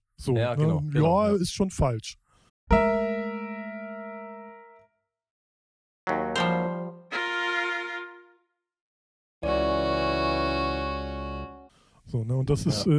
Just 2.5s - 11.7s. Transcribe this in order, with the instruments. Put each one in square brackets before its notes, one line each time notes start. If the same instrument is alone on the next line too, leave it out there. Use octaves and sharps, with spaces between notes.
[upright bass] G#3 A3 [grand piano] A#4 E5
[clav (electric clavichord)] D#2 F#3
[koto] F3 G3 C5
[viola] F4 A#4
[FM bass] C#2 [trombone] E3 [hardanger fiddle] C#4 F#4 [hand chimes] D5